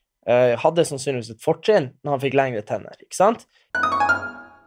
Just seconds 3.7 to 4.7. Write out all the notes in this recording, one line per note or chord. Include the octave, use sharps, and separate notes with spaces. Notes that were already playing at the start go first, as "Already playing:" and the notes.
F#6
D#6
C#6
G#5
F6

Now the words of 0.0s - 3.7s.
hadde sannsynligvis et fortrinn når han fikk lengre tenner, ikke sant?